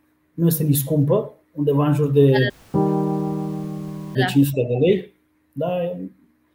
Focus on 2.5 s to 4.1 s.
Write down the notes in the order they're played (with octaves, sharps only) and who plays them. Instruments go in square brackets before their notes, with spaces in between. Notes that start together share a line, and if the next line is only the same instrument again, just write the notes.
[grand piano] D#3 G3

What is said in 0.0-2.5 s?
nu este nici scumpă, undeva în jur de, da, da, da.